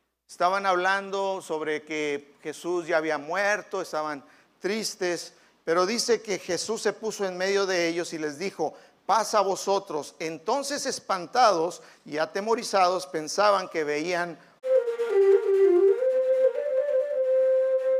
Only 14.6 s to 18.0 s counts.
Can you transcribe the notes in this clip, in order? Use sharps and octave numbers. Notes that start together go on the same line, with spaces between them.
C5
A#4
A#4
A#4
G4
G4
A#4
G4
G4
F4
G4
A#4
C5
C5
C5
C5
A#4
D5
C5
D5
C5
D5
C5
C5
C5